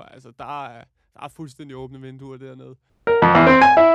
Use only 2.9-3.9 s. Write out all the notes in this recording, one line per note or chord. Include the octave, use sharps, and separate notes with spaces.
A#4
F2
E2
C4
G#5
E4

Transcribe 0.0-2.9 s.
Altså, der er, der er fuldstændig åbne vinduer dernede.